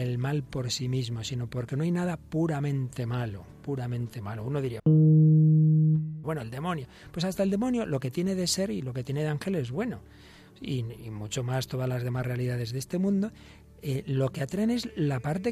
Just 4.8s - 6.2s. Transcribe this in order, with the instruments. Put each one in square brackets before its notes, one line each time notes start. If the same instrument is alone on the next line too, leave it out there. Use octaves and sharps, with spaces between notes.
[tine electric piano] D#3